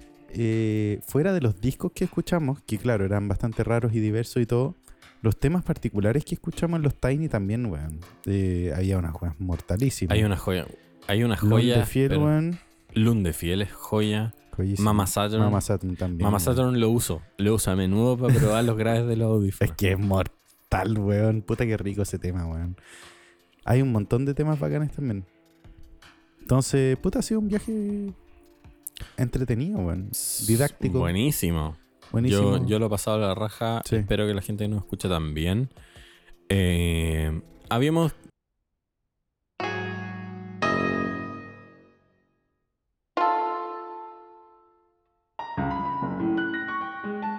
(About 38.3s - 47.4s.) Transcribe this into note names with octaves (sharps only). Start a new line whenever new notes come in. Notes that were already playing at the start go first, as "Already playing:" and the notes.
G#2 F#3 F#4 G#4 A#5
F#1 E3 D#5
F4 A4
A#5
C#2
B5
B5
F#1
A2
F#6
A#6
C#6
G5
G#3
A5